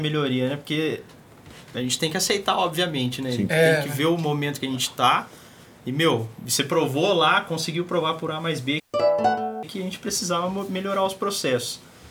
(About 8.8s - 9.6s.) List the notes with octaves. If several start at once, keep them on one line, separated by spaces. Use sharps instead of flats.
D5
E3 E5
A3
F#5
A3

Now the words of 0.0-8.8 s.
melhoria, né? Porque a gente tem que aceitar, obviamente, né? A gente É, tem que né? ver o momento que a gente tá. E, meu, você provou lá, conseguiu provar por A mais B